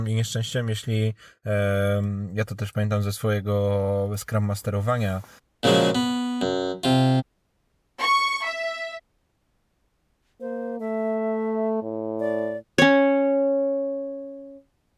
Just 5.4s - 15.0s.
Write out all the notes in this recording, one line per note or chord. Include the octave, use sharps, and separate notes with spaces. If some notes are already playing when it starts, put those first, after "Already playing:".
A#2 C#3 F3 F#3 G#3
B3
F#2
C3 F4
C#6
E5
A#3 C5
A3 E5
A2
D5
C#4 C#5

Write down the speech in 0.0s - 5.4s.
i nieszczęściem, jeśli e, ja to też pamiętam ze swojego Scrum Masterowania,